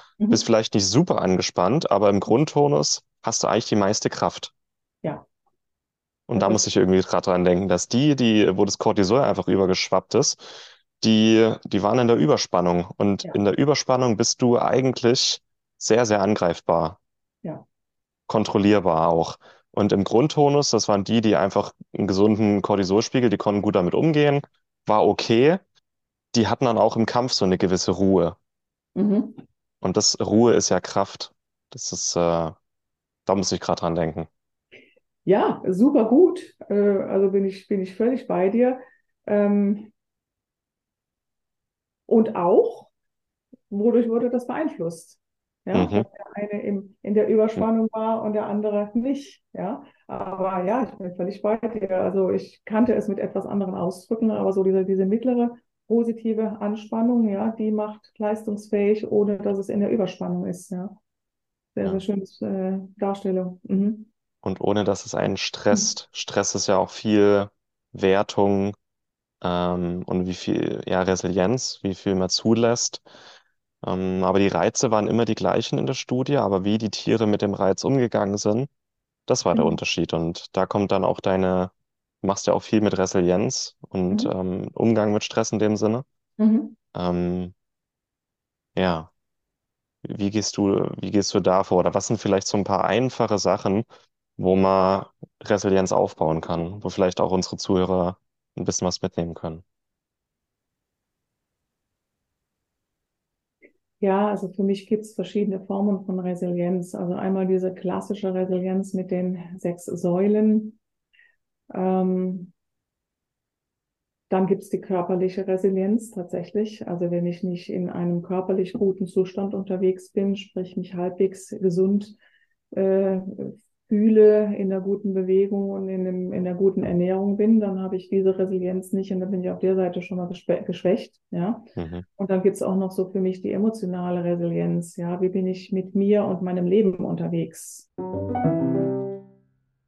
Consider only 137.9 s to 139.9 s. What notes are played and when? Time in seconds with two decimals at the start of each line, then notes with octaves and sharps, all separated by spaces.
137.98 F#3
138.13 G2
138.29 B3
138.35 F#5
138.44 E3 E5
138.60 C3
138.74 G3